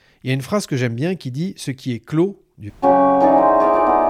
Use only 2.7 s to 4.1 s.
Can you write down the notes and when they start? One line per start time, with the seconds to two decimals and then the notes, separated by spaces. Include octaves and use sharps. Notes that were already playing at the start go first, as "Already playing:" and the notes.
2.82 C#3 F#3 C#4 G4
3.20 E3 D#4 G#4 D5
3.38 C5
3.60 G#4 D5 E5 F5
3.73 D#4 F4 D5
3.87 B3 E4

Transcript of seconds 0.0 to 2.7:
Il y a une phrase que j'aime bien qui dit Ce qui est clos, du